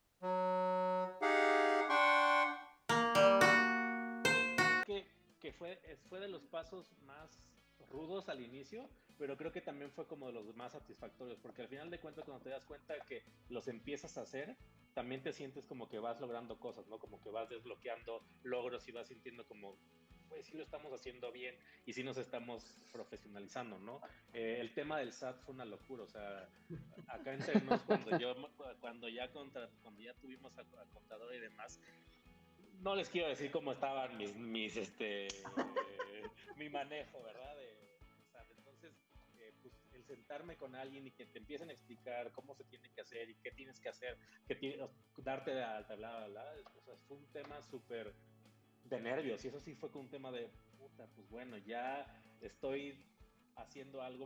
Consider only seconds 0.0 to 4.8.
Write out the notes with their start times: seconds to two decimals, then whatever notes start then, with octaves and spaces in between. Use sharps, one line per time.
0.22 F#3
1.22 D#4 G4 G#4 F5 F#5
1.89 D4 F#5 G5 C6 C#6
2.89 A#3
3.15 G3
3.41 F#4
4.25 C5
4.58 F#4